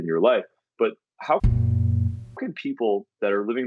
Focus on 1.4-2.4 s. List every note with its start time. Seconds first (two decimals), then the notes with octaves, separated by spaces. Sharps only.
1.44 F#2 A#2